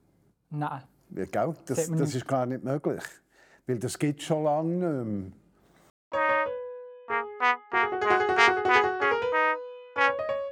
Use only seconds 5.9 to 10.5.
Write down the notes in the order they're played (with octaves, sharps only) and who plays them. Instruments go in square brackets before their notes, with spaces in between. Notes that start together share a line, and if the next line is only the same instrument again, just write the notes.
[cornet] D#4 [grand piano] C#5
[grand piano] C#5
B4
[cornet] A#3 [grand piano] G#4
[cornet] B3
[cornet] A#3 [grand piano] F#4
[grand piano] G#4
F#4
[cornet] G#3 [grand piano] G#4
[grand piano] F#4
G#4
F#4
[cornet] A#3 [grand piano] G#4
[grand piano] F#4
G#4
[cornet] B3 [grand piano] F#4
[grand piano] G#4
F#4
[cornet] C#4 [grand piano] G#4
[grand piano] A#4
B4
[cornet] D#4
[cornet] C#4 [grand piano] B4
[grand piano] C#5
D#5
C#5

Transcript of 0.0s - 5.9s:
Nein. Ja, gell? Das, das ist gar nicht möglich, weil das gibt schon lange nicht mehr.